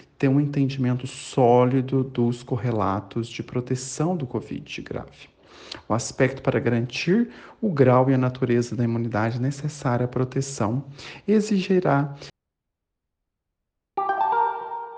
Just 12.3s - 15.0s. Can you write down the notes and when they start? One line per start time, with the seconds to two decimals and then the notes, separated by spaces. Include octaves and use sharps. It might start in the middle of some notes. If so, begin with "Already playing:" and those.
13.97 G4
14.09 G5
14.21 A5
14.32 A#4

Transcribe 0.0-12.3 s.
ter um entendimento sólido dos correlatos de proteção do Covid grave. O aspecto para garantir o grau e a natureza da imunidade necessária à proteção exigirá